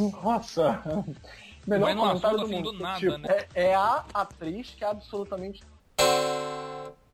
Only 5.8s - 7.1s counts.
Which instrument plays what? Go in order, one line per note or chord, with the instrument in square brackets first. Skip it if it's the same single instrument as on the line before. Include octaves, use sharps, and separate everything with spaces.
[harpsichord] D3 C4 D4 F#4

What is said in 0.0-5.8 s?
Nossa. Melhor num comentário assunto do assim mundo. do nada, tipo, né? é, é a atriz que absolutamente